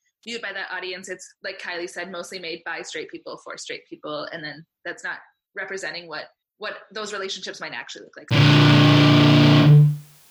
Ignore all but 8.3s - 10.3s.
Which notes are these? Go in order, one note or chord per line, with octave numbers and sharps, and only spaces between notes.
A#2 D3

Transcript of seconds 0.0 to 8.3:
viewed by that audience. It's like Kylie said, mostly made by straight people for straight people, and then that's not representing what what those relationships might actually look like.